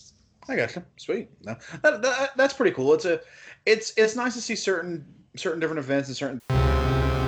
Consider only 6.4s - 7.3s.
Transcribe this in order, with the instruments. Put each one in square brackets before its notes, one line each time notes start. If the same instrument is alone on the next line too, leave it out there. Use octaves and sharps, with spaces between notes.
[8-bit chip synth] C#2 C3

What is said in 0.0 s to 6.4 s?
I gotcha. Sweet. No, that, that, that's pretty cool. It's a, it's it's nice to see certain certain different events and certain